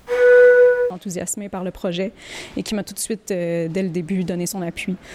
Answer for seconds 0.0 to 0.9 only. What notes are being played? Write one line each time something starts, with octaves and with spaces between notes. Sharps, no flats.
B4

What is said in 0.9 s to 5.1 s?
enthousiasmé par le projet et qui m'a tout de suite, dès le début, donné son appui.